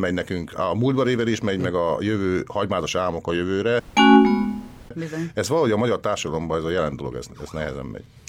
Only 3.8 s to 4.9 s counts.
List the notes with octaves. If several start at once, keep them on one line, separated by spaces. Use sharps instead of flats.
A3 C#4 F#4 G#5
G#3 B3